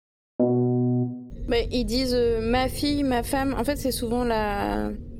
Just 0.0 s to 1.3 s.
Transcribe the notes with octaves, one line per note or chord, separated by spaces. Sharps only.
B2